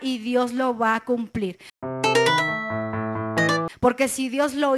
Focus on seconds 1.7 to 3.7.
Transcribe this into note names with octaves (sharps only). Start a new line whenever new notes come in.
C3
C3 A4
A#4
D#3 B4
E5
A3
A2
A2
A2
E3 D#5
D5